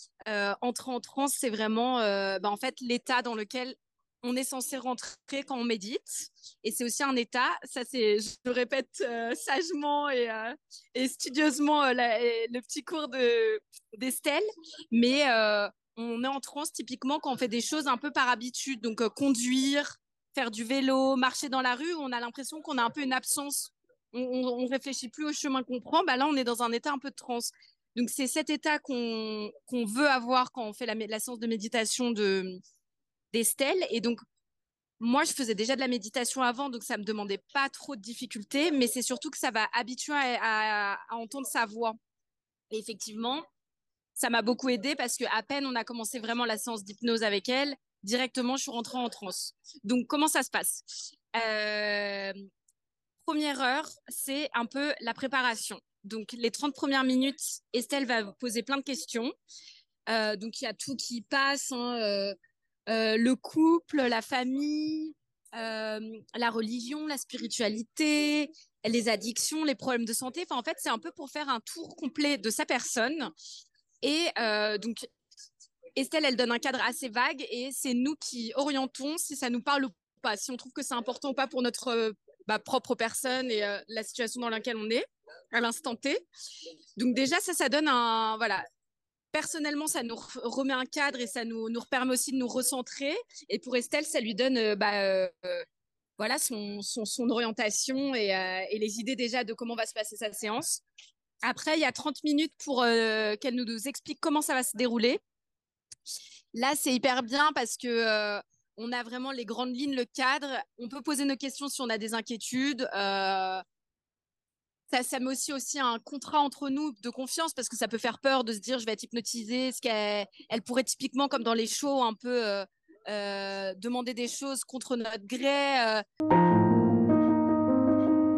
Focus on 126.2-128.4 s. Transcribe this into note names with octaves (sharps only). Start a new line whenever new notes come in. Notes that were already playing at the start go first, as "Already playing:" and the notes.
Already playing: D#4
F3 A#5
A2
A#3
A#3
D#4
D#4
D#4
C4
D#4
D#4